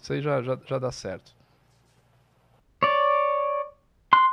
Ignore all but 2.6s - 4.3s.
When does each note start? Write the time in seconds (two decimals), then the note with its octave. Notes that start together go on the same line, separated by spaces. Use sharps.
2.83 C#5 D5
4.13 C6 F#6